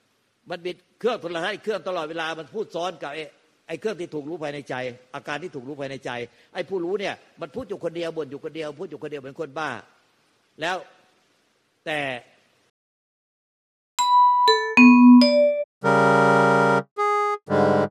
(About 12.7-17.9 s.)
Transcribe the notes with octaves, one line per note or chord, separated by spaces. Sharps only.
B5
A4
B3
D5
C#3 G3 A#4
G#4
G#2 D3 G3 G#3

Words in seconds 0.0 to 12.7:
มันเป็นเครื่องโทรทัศน์อีกเครื่องตลอดเวลามันพูดซ้อนกับไอ้ไอ้เครื่องที่ถูกรู้ภายในใจอาการที่ถูกรู้ภายในใจไอ้ผู้รู้เนี่ยมันพูดอยู่คนเดียวบ่นอยู่คนเดียว พูดอยู่คนเดียวเป็นคนบ้าแล้วแต่